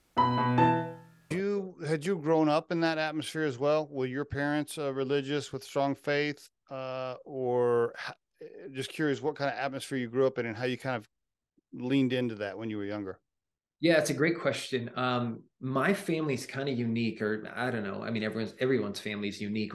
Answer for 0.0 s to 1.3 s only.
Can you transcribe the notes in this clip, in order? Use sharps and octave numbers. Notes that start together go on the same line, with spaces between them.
B2 B5
B2
E3 A5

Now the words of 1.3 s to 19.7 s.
you had you grown up in that atmosphere as well? Were your parents uh, religious with strong faith, uh, or just curious what kind of atmosphere you grew up in and how you kind of leaned into that when you were younger? Yeah, it's a great question. Um, my family's kind of unique, or I don't know. I mean, everyone's everyone's family is unique,